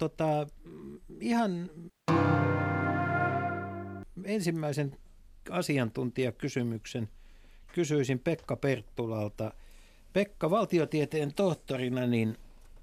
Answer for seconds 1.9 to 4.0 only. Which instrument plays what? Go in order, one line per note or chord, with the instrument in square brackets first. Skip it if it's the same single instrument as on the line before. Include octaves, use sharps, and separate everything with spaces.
[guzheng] G2 [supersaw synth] C3 D#3 [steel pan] E3 [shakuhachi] F4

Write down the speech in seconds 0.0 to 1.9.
tota, ihan